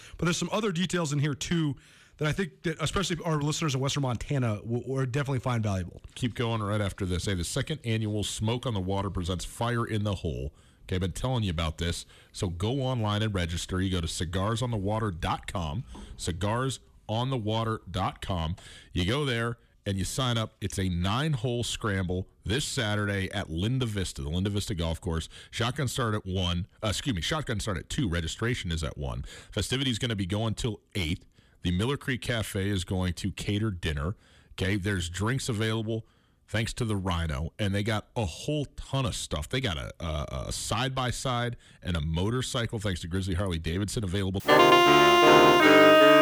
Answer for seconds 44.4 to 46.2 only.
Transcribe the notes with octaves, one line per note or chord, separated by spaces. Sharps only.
D2 C3 D#3 D4
F4
F4
D2 D3
D2 C3 D#3
G2 D3 D#4
D3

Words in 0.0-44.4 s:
But there's some other details in here too that I think that especially our listeners in Western Montana will, will definitely find valuable. Keep going right after this. Hey, the second annual Smoke on the Water presents Fire in the Hole. Okay, I've been telling you about this. So go online and register. You go to cigarsonthewater.com, cigarsonthewater.com. You go there and you sign up. It's a nine hole scramble this Saturday at Linda Vista, the Linda Vista Golf Course. Shotgun start at one. Uh, excuse me, shotgun start at two. Registration is at one. Festivities going to be going till eight. The Miller Creek Cafe is going to cater dinner. Okay, there's drinks available thanks to the Rhino, and they got a whole ton of stuff. They got a side by side and a motorcycle, thanks to Grizzly Harley Davidson, available